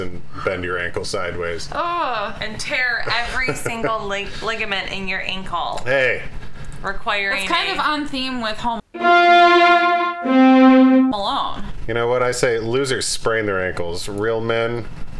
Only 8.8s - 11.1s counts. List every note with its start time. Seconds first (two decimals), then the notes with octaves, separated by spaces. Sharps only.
9.01 F4
10.25 C4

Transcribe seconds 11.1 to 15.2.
Alone. you know what I say? Losers sprain their ankles. Real men,